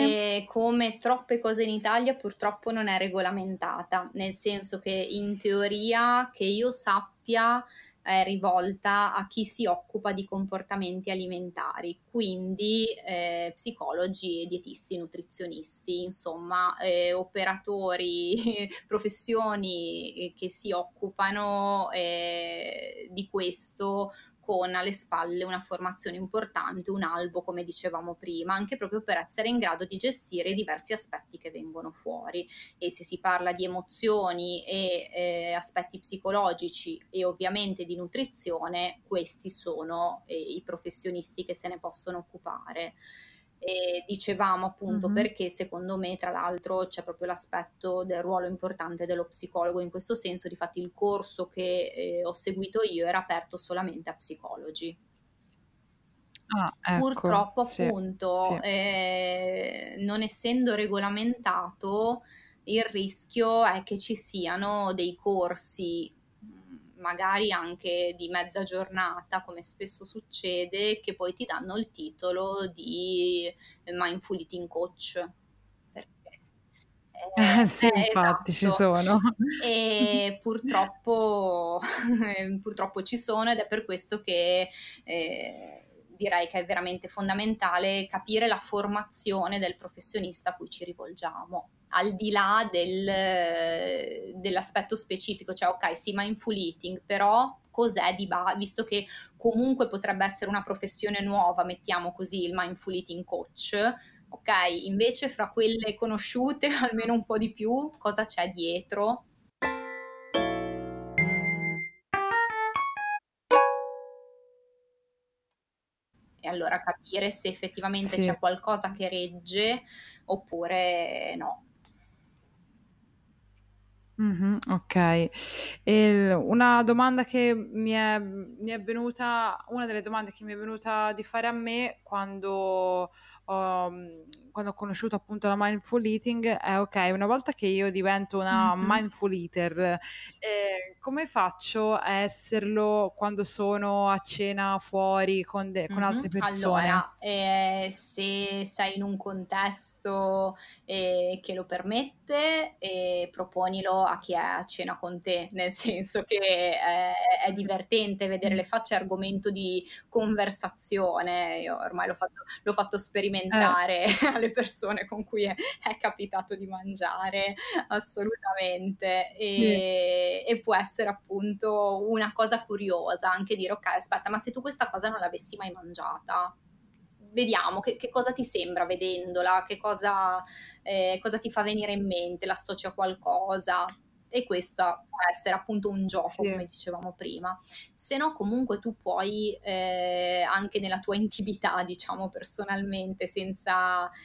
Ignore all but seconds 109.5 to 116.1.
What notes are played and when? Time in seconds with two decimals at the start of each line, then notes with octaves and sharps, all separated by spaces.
109.62 C4 A#4 A5 C6 A6 B6
110.34 B1 E4 A4 C#5 F5 G7
111.18 E3 F#3 G#3 C7
112.14 G4
112.31 A#4
112.50 A4
112.76 C#6
112.97 G#5
113.51 B4 C#5 G#5